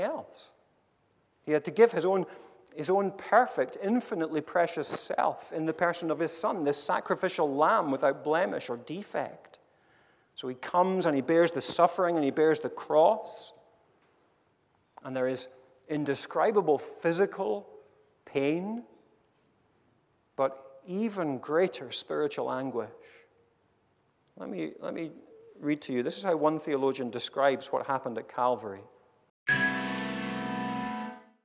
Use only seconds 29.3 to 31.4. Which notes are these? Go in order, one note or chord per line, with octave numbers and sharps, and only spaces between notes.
C2 C3 A3 B3 G#6